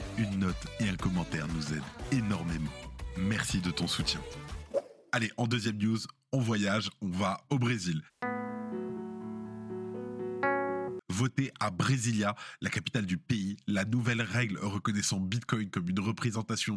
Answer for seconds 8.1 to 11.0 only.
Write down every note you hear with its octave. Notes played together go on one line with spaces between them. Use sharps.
A2 B3
A2
F#3
F#3
A2
A2
F#3
B3
F#3
F#3 C#4
F#3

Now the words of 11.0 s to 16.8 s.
Voter à Brasilia, la capitale du pays, la nouvelle règle reconnaissant Bitcoin comme une représentation